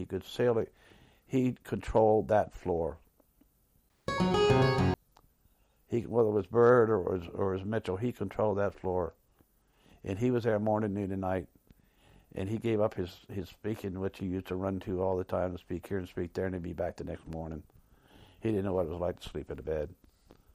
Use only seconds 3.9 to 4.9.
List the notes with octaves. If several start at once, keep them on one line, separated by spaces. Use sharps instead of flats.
C#5
F#3
G#4
C3
C#5
F#2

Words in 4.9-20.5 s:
He, whether it was Byrd or or was Mitchell, he controlled that floor. And he was there morning, noon, and night. And he gave up his his speaking, which he used to run to all the time to speak here and speak there, and he'd be back the next morning. He didn't know what it was like to sleep in a bed.